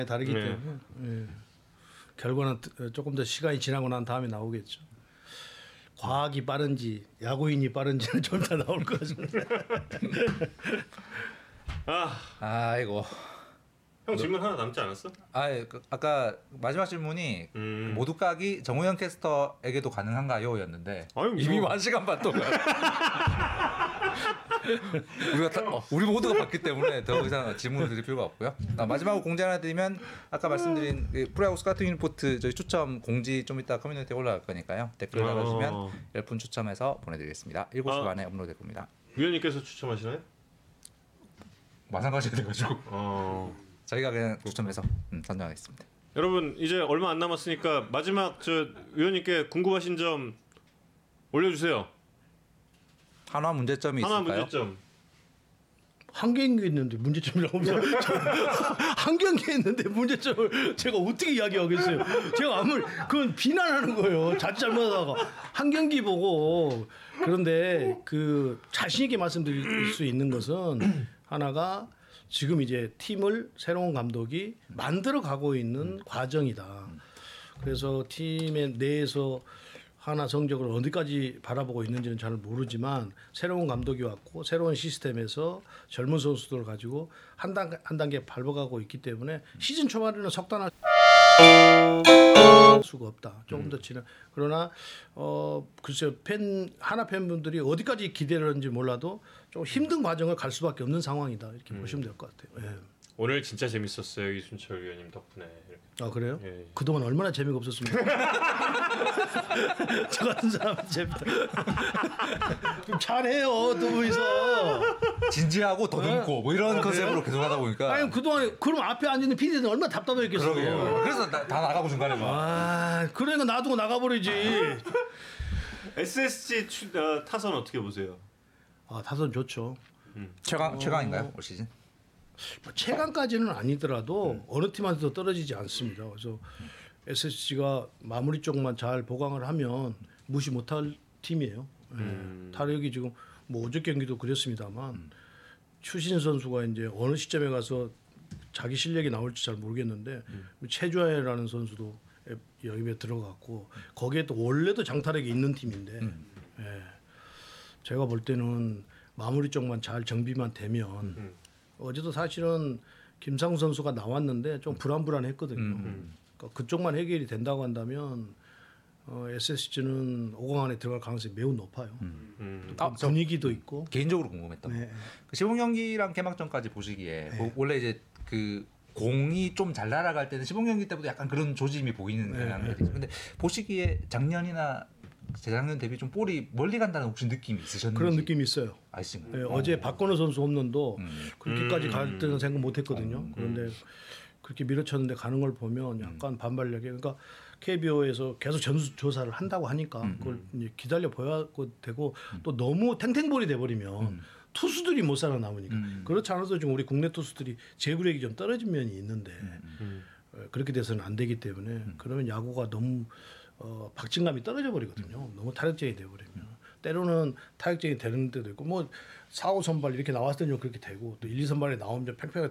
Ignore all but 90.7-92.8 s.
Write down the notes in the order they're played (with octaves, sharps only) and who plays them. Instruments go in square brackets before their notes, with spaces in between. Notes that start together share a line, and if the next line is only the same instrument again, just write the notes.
[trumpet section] D5 D#5 F5
[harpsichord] E3 D6
C4 E4 G#5
[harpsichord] C#3 G#3 A3 [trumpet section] C#6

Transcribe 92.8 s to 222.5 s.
수가 없다. 조금 더 지나 그러나 어 글쎄요 팬 하나 팬분들이 어디까지 기대를 하는지 몰라도 좀 힘든 과정을 갈 수밖에 없는 상황이다 이렇게 보시면 될것 같아요. 예. 오늘 진짜 재밌었어요 이순철 위원님 덕분에. 이렇게. 아 그래요? 예, 예. 그동안 얼마나 재미가 없었습니까? 저 같은 사람 재밌다. 좀 잘해요 두 분이서. 진지하고 더듬고 뭐 이런 아, 컨셉으로 계속 하다 보니까 아니 그동안 그럼 앞에 앉아 있는 PD는 얼마나 답답했겠어. 그러게요. 그래서 나- 다 나가고 중간에 막아 그러니까 놔두고 나가버리지. SSG 추, 어, 타선 어떻게 보세요? 아 타선 좋죠. 최강 최강인가요 올 시즌? 뭐 최강까지는 아니더라도 어느 팀한테도 떨어지지 않습니다. 그래서 SSG가 마무리 쪽만 잘 보강을 하면 무시 못할 팀이에요. 예. 타력이 지금 뭐 어저께 경기도 그랬습니다만 추신 선수가 이제 어느 시점에 가서 자기 실력이 나올지 잘 모르겠는데 최주하라는 선수도 여기에 들어갔고 거기에 또 원래도 장타력이 있는 팀인데 예. 제가 볼 때는 마무리 쪽만 잘 정비만 되면 어제도 사실은 김상우 선수가 나왔는데 좀 불안불안했거든요. 그러니까 그쪽만 해결이 된다고 한다면 어, SSG는 5강 안에 들어갈 가능성이 매우 높아요. 음. 아, 저 분위기도 있고. 개인적으로 궁금했던 네. 거. 그 시범 경기랑 개막전까지 보시기에 뭐 원래 이제 그 공이 좀잘 날아갈 때는 시범 경기 때보다 약간 그런 조짐이 보이는 네, 경향들이 있어요. 근데 보시기에 작년이나 재작년 대비 좀 볼이 멀리 간다는 혹시 느낌이 있으셨는지? 그런 느낌이 있어요. 아시죠? 예, 어제 박건우 선수 홈런도 음. 그렇게까지 음. 갈 때는 생각 못했거든요. 그런데 그렇게 밀어쳤는데 가는 걸 보면 약간 반발력이 그러니까 KBO에서 계속 전수 조사를 한다고 하니까 그걸 기다려 보야 되고 또 너무 탱탱볼이 돼버리면 투수들이 못 살아남으니까. 그렇지 않아도 지금 우리 국내 투수들이 제구력이 좀 떨어진 면이 있는데 어, 그렇게 돼서는 안 되기 때문에 그러면 야구가 너무 어, 박진감이 떨어져 버리거든요. 너무 타격적이 돼 버리면 때로는 타격적이 되는 때도 있고 뭐 4, 5 선발 이렇게 나왔을 때는 그렇게 되고 또 1, 2 선발에 나오면 팽팽하게